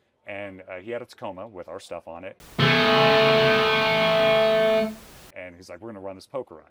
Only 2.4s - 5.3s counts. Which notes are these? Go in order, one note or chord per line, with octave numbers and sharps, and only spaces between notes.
A3 G#4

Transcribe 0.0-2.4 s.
And uh, he had a Tacoma with our stuff on it.